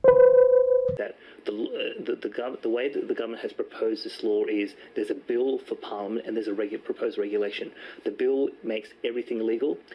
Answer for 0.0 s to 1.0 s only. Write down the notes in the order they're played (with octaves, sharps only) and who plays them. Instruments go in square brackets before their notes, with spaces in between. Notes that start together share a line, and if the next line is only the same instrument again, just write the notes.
[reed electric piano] B4 C5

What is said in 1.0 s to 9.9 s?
that the uh, the the, the way that the government has proposed this law is there's a bill for Parliament and there's a regu- proposed regulation. The bill makes everything illegal,